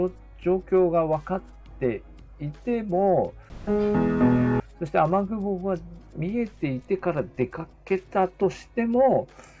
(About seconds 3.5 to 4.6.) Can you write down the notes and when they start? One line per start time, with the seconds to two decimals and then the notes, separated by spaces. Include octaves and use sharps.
3.67 G#3
3.94 E2
4.21 B2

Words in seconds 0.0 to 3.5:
状況が分かっていても、